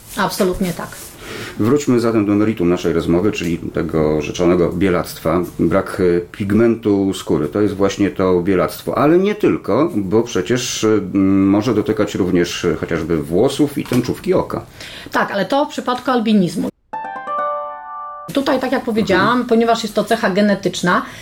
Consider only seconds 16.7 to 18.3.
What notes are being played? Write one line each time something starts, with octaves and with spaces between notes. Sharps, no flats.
A5
G5
C6
D5
F#5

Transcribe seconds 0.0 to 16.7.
Absolutnie tak. Wróćmy zatem do meritum naszej rozmowy, czyli tego rzeczonego bielactwa. Brak e, pigmentu skóry to jest właśnie to bielactwo, ale nie tylko, bo przecież może dotykać również e, chociażby włosów i tęczówki oka. Tak, ale to w przypadku albinizmu.